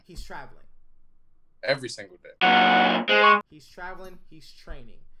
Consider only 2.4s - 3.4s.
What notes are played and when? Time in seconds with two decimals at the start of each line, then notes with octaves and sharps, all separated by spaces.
2.42 A#2 F#3 F#5
3.09 G#3 C5
3.23 C#6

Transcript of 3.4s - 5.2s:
He's traveling, he's training.